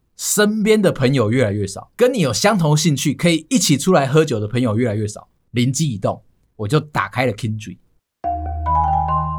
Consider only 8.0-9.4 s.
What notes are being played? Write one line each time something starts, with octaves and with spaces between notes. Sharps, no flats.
D#2 F5
D#2
D#3 B5
G#5
G5
D#3
G#5
D#3 C6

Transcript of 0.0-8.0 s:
身边的朋友越来越少，跟你有相同兴趣可以一起出来喝酒的朋友越来越少。灵机一动，我就打开了 Kindred。